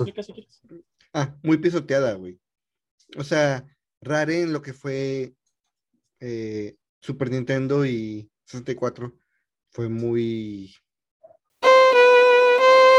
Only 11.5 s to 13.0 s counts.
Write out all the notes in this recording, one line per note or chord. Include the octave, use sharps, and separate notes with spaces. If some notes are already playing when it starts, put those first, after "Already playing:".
C5
B4
C5